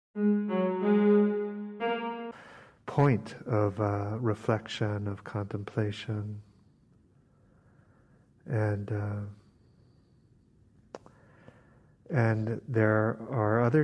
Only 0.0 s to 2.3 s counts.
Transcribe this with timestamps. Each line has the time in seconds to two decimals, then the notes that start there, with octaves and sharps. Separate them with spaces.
0.16 G#3
0.49 F#3
0.82 G#3
1.80 A#3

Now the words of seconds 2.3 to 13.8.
point of uh, reflection, of contemplation. And, uh, and there are other